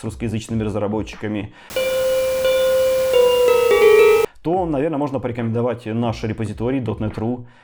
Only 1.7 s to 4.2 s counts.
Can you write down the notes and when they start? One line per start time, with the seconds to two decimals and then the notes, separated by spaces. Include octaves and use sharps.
1.76 C5
2.45 C5
3.13 B4
3.48 A#4
3.71 G#4
3.82 A4
3.99 A#4